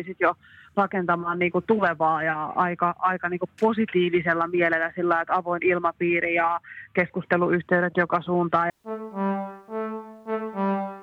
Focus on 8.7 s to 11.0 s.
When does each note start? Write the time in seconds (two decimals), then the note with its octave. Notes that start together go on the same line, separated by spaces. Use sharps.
8.86 A3
9.14 G3
9.70 A3
10.27 A3
10.55 G3